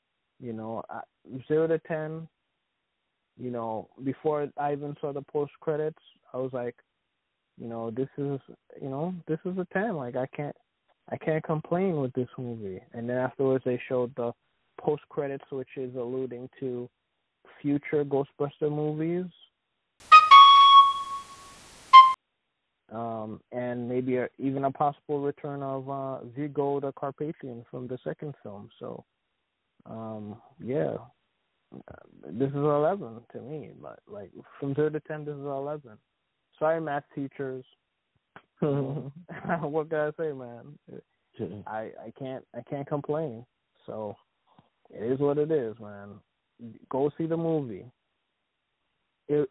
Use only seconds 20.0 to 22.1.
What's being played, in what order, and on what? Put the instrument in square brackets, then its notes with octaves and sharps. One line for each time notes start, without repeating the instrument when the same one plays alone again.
[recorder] D#6
C#6
C6